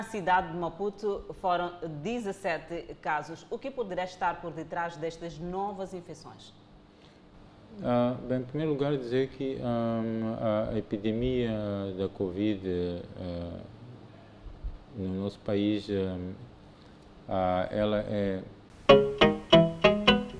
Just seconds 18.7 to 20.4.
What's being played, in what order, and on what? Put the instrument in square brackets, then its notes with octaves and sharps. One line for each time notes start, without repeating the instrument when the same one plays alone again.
[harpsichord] C#3 C#4
D#3 D#4
E3 E4
G#3 G#4
B3 B4